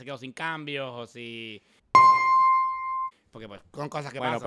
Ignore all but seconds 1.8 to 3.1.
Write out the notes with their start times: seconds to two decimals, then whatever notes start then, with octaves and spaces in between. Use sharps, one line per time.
1.95 C6